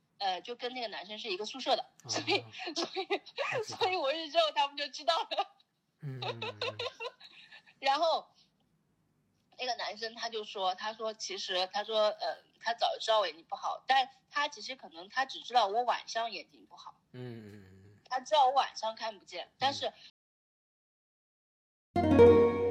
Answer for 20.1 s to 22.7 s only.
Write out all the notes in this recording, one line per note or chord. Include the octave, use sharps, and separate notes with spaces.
F4
D#4
C#4
A#4
F#4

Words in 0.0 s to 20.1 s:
呃，就跟那个男生是一个宿舍的，所以所以所以我是之后他们就知道了，嗯，然后那个男生他就说，他说其实他说呃，他早就知道我眼睛不好，但他其实可能他只知道我晚上眼睛不好，嗯嗯嗯，他知道我晚上看不见，但是